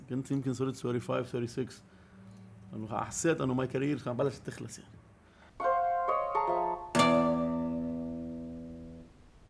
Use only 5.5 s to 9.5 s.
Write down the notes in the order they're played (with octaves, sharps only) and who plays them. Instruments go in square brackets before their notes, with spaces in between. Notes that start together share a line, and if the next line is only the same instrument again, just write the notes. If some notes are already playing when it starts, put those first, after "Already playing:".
[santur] C5 F5 F#5 C#6
C#5 D#5 C#6
G#4 A5 A#5 C#6
F3 E5
[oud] E2 D5